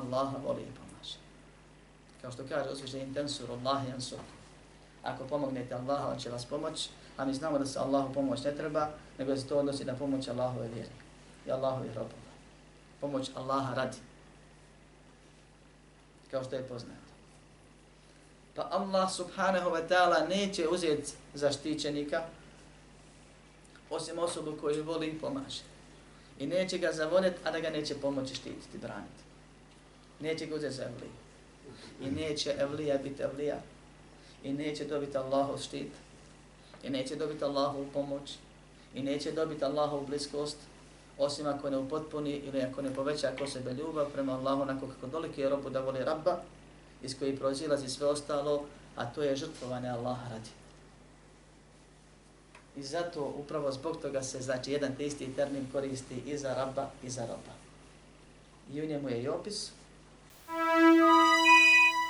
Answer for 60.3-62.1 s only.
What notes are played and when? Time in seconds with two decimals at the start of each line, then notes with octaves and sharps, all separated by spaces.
60.47 E4
61.02 B5 D#6
61.45 D#7